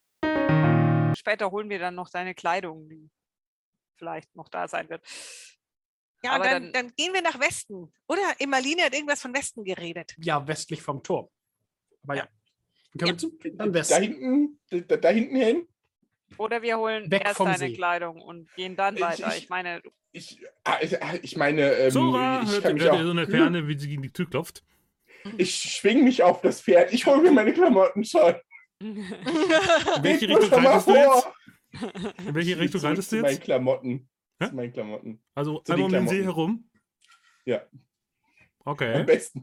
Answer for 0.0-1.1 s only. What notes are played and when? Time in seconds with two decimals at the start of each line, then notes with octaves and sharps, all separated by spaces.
0.23 D#4
0.35 C#4
0.49 D#3
0.63 A#2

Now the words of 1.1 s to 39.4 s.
später holen wir dann noch deine Kleidung, die vielleicht noch da sein wird. Ja, dann, dann- dann gehen wir nach Westen. Oder Emmaline hat irgendwas von Westen geredet. Ja, westlich vom Turm. Aber ja. Können Ja. wir zu, dann Da hinten, da, da hinten hin. Oder wir holen Weg erst deine See. Kleidung und gehen dann weiter. ich- Ich meine, du- Ich, ah, ich, ah, ich meine, ähm, Zora ich hört, kann mich hört auch, so eine Ferne, wie sie gegen die Tür klopft. ich schwing mich auf das Pferd. Ich hole mir meine Klamotten schon. In welche Richtung reitest du jetzt? In welche Richtung reitest du jetzt? Klamotten. Hä? Zu meinen Klamotten. Also zu einmal um den See Klamotten. herum? Ja. Am Okay. besten